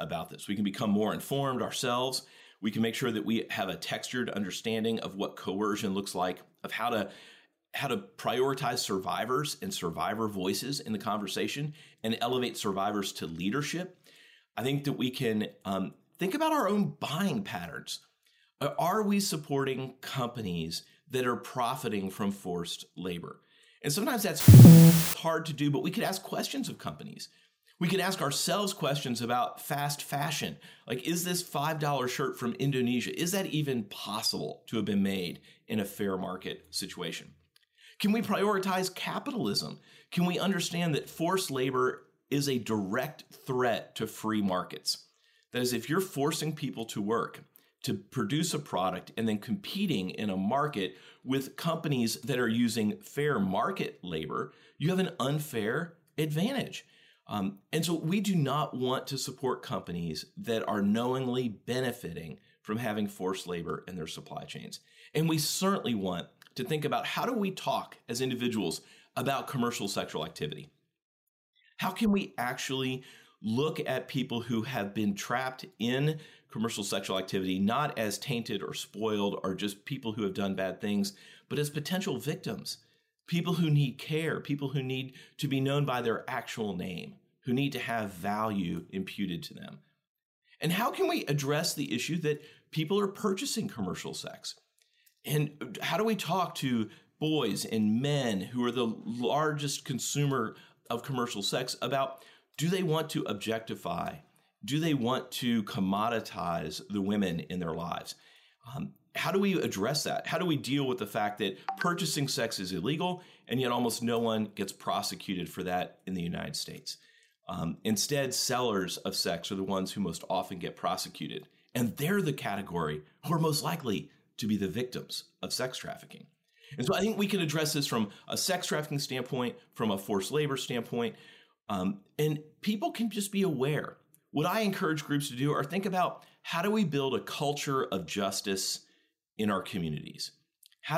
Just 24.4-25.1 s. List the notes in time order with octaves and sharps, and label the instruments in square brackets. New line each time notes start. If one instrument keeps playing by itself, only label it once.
[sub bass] G2
B2
A#2
E3